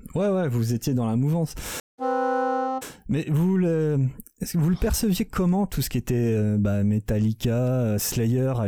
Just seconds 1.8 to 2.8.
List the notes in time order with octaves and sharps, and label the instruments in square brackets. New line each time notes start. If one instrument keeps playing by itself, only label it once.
[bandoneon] C4 [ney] B4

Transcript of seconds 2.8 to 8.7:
Mais vous le est-ce que vous le perceviez comment tout ce qui était euh, bah, Metallica, Slayer à